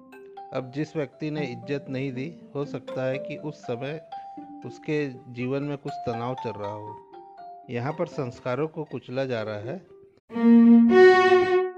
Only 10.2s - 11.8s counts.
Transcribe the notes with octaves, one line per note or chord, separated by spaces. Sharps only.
A#3
F#4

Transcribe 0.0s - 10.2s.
अब जिस व्यक्ति ने इज़्ज़त नहीं दी, हो सकता है कि उस समय उसके जीवन में कुछ तनाव चल रहा हो। यहाँ पर संस्कारों को कुचला जा रहा है,